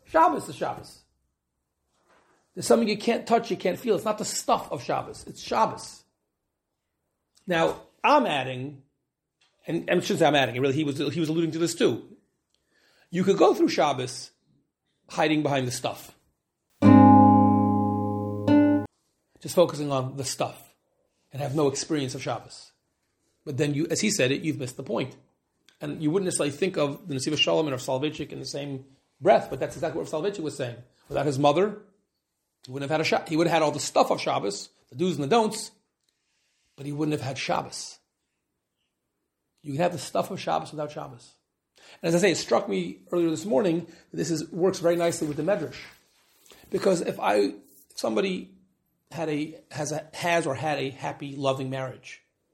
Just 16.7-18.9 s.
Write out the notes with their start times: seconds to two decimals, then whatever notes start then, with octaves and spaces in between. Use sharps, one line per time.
16.82 G#2 G#3 C4 D4
18.48 D4